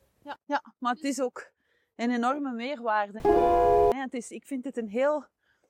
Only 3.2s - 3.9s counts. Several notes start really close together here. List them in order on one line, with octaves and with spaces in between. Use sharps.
G#4 F4 D5 B4